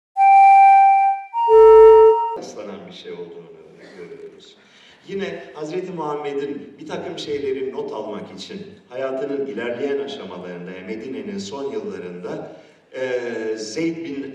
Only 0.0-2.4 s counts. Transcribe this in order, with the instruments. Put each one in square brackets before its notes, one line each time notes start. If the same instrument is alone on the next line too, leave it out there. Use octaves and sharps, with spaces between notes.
[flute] G5
A#5
[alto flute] A4